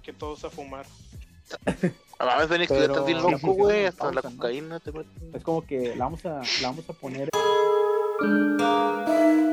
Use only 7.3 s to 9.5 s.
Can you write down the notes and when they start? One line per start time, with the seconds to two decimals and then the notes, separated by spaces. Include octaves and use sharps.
7.33 G#4 A4 D#5 B5
8.19 G#3 D4 D6 F6 G6
8.59 A#3 G#4 B4 F5 F#6
9.07 D#4 E5